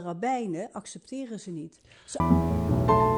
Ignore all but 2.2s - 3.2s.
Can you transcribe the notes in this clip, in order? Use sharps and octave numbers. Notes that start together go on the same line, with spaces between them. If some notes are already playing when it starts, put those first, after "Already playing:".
Already playing: E2 B5 D6
E2
A2
B1
A3 A5 C6
A5